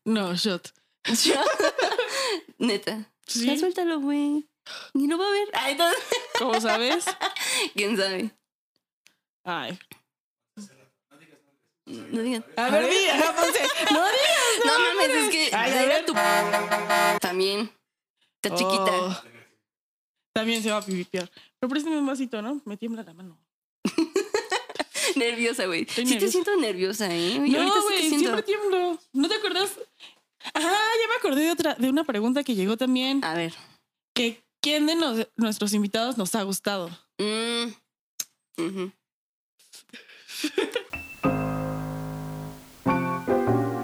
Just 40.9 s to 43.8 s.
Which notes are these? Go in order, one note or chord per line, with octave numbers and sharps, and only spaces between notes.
E7
G#1 C5 D#6 E7
C3 F3 A5 C#6 F#6 D7
B3 F4 G4 C5
A#2 C#4 D4 F#4 G4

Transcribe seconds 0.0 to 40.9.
No, shot. Neta. Sí. Ya suéltalo, güey. Ni lo va a ver. Ay, no. ¿Cómo sabes? ¿Quién sabe? Ay. No digan. A ver, di, ajá, Ponce. No digas. No mames, es que Ay, a ver. tu también. Está chiquita. Oh. También se va a pipiar. Pero préstame un vasito, ¿no? Me tiembla la mano. Nerviosa, güey. Sí te siento nerviosa, ¿eh? No, sí güey, siento. siempre tiemblo. ¿No te acuerdas? Ah, ya me acordé de otra, de una pregunta que llegó también. A ver. Que ¿quién de nos- nuestros invitados nos ha gustado? Mm. Ujú.